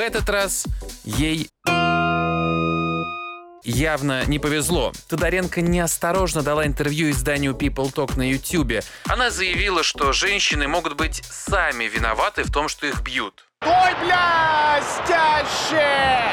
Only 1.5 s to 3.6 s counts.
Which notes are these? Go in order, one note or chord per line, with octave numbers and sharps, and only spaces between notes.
E2 E3 F4 D#6